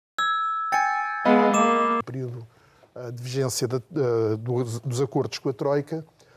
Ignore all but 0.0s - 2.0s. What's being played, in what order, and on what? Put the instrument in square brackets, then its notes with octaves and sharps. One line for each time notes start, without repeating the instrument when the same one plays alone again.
[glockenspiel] E6 [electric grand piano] G#6
[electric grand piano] G5 G#5 [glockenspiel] A6 C#7
[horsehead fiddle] G#3 B3 [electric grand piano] D#5 F5 B5
[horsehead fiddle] A#3 [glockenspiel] D6 E7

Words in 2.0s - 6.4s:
período eh, de vigência de, de, dos acordos com a Troika,